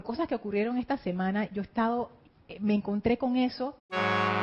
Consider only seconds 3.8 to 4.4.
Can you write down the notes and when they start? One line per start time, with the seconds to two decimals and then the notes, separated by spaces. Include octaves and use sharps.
3.92 G#2 F#3 C#5